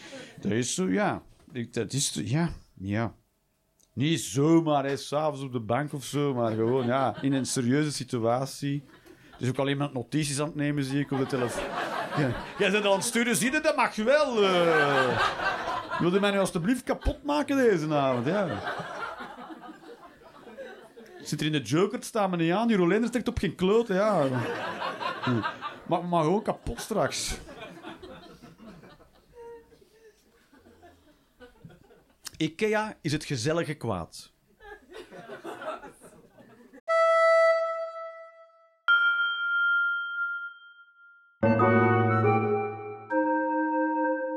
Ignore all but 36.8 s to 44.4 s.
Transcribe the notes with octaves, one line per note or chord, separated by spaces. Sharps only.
E5
F6
A2 A#3 C#5 A5
F4 F#4 D#6
E6
G#4 G5
D#4 C5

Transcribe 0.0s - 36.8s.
Dat is zo, ja. Dat is, ja, ja. Niet zomaar, hè, s'avonds op de bank of zo, maar gewoon, ja, in een serieuze situatie. Dus ook al iemand notities aan het nemen, zie ik op de telefoon. Ja. Jij bent aan het sturen, zie je, dat mag je wel. Eh. Wilde mij nu alstublieft kapot maken deze avond, ja. Zit er in de Joker, het staat me niet aan. Die Rolender trekt op geen kloot, ja. Maak me maar gewoon kapot straks. Ikea is het gezellige kwaad.